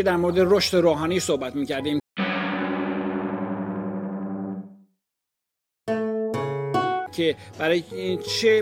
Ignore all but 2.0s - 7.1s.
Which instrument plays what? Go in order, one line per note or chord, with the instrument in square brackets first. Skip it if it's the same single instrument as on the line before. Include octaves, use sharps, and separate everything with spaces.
[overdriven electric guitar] G2 F#3
[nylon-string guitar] A3
C#3
F#4